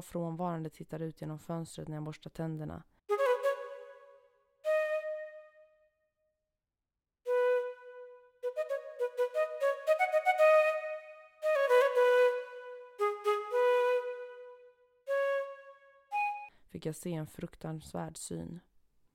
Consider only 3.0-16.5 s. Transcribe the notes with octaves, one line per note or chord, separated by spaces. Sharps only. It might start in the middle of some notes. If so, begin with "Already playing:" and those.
G#4
C#5
B4
C#5
D#5
B4
B4
D#5
C#5
B4
B4
D#5
C#5
D#5
F#5
D#5
F#5
D#5
D#5
C#5
B4
C#5
B4
G#4
G#4
B4
C#5
G#5